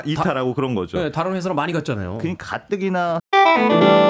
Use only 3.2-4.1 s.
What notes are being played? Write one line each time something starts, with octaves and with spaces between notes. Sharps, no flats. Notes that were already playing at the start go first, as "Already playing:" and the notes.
G4
E4
A3 B3
E3 D4
G3 D4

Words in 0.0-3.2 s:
다- 이탈하고 그런 거죠. 네, 다른 회사로 많이 갔잖아요. 그러니까 가뜩이나